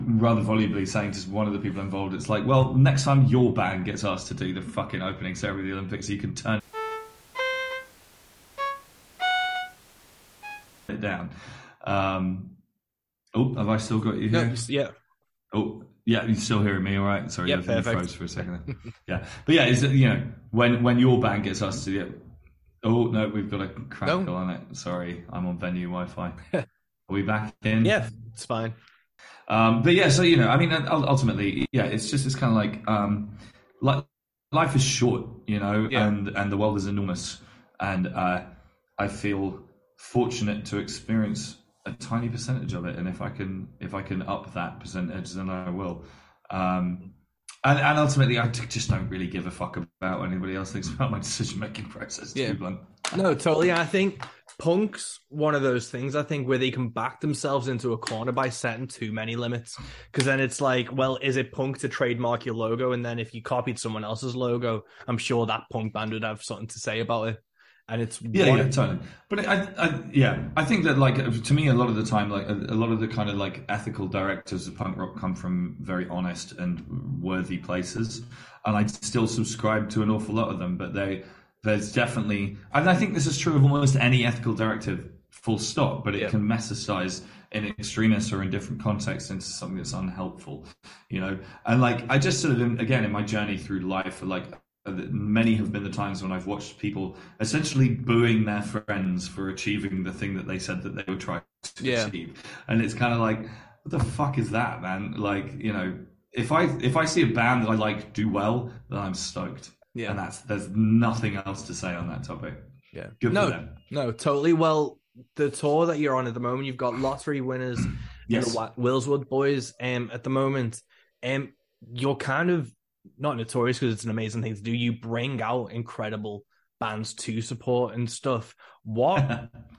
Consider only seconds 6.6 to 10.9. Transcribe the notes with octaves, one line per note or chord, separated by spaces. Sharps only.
A4
C5
C#5
F#5
G#5